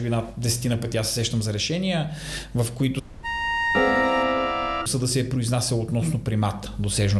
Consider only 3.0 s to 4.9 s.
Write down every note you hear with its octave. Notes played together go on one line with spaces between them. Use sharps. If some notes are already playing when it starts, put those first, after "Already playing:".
A#5
B3 C4 E4 G#4 D5 F5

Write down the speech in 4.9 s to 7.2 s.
са да се е произнасял относно примата, досежно